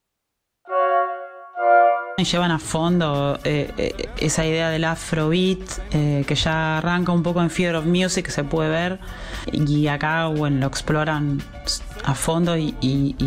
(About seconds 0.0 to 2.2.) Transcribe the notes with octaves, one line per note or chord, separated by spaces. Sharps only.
F#4 C#5 F5
F4 B4 D5 F5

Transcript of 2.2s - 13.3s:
Y llevan a fondo eh, eh, esa idea del afrobeat eh, que ya arranca un poco en Fear of Music, se puede ver. Y acá, bueno, lo exploran a fondo y,